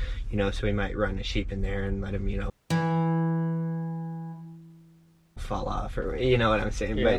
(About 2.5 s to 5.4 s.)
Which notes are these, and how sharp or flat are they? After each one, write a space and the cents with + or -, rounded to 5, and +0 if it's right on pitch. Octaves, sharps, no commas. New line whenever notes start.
E3 -5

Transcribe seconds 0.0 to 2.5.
you know, so we might run a sheep in there and let him, you know,